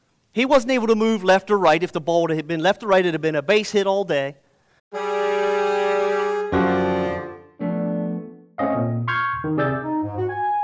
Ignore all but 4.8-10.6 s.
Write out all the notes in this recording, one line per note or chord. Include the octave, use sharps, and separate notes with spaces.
G3 G#4
F#2 D3 F3 F#4 G4 D5
F3 A3 B3 D4
A3 C4 C#4 D#5 F5
A#2
C6 C#6 F6 G6 G#6
D#3
C3 G#4 D5 E6 G6 A6
D#4
G#2
F#4
G#5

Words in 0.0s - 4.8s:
He wasn't able to move left or right. If the ball had been left or right, it would have been a base hit all day.